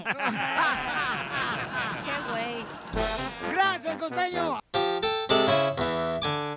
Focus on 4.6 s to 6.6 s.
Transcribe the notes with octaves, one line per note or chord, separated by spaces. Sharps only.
F3 G4
A4 G5
C3 G#3 A4 D5
C#3 E4 C5 G#5
E2 E3
D3 G#5 D6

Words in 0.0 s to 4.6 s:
¡Qué güey! Gracias, costeño.